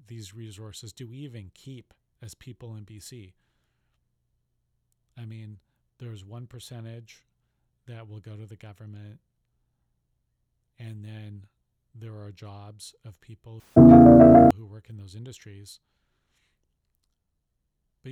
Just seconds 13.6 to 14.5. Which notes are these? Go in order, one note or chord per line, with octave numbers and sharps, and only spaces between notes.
E2 C#3 E3 E5
F5
D5
E5
F5